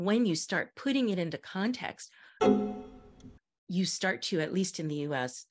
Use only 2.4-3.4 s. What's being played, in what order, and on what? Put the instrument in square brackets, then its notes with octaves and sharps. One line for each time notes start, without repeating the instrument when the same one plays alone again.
[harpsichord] G#3 B3 C4 D#4 F#4 A4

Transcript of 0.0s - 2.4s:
when you start putting it into context,